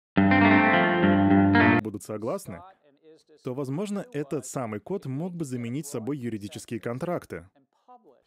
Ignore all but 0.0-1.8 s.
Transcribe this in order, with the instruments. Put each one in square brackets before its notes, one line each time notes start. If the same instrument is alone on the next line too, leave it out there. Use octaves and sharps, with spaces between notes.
[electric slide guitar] G2
C4
A3 A#3
C4
F3
G2
G2
A#3
A#2 A3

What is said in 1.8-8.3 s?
будут согласны, то, возможно, этот самый код мог бы заменить собой юридические контракты.